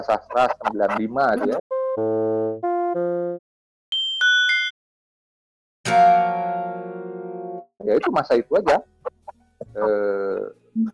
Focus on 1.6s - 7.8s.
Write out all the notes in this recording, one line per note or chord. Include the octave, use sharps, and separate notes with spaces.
C5
A2
F4
F3
G7
F#6
C7
F3 F#3 A#3 A#4